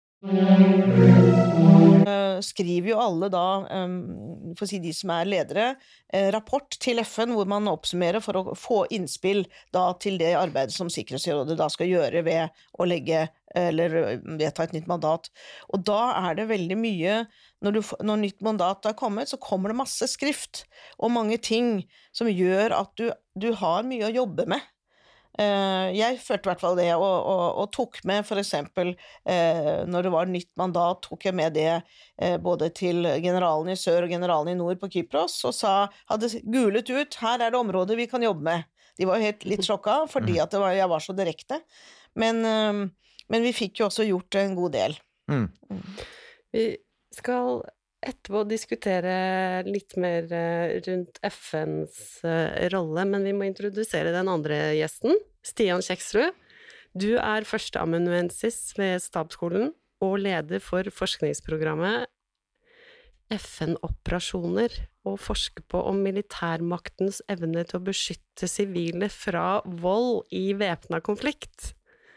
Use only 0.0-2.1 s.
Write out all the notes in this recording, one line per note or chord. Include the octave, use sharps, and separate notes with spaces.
F#3 G3
B2 F3 F#3 A#4
E5
E3 G3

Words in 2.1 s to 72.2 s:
skriver jo alle da, for å si de som er ledere, rapport til FN hvor man oppsummerer for å få innspill da til det arbeidet som Sikkerhetsrådet da skal gjøre ved å legge eller vedta et nytt mandat. Og da er det veldig mye når, du, når nytt mandat er kommet, så kommer det masse skrift og mange ting som gjør at du, du har mye å jobbe med. Uh, jeg følte i hvert fall det, og, og, og tok med f.eks. Eh, når det var nytt mandat, tok jeg med det uh, både til generalen i sør og generalen i nord på Kypros, og sa, hadde gulet ut 'her er det områder vi kan jobbe med'. De var jo helt litt sjokka, fordi mm. at var, jeg var så direkte. Men, men, vi fikk jo også gjort en god del. Mm. Vi skal etterpå diskutere litt mer eh, rundt FNs eh, rolle, men vi må introdusere den andre gjesten. Stian Kjeksrud. Du er førsteamanuensis ved Stabsskolen og leder for forskningsprogrammet FN-operasjoner, og forsker på om militærmaktens evne til å beskytte sivile fra vold i væpna konflikt.